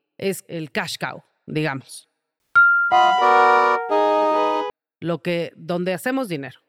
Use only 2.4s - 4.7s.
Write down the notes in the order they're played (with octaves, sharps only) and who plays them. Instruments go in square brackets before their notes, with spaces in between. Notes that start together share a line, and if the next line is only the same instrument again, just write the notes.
[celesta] F6
[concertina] F4 D#5 [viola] F5 B5 [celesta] F#5
[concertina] B3 F#4 D5 [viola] A#4
[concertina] D#4 D#5 [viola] G#4
[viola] G#4 B4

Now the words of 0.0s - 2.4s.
es el cash cow, digamos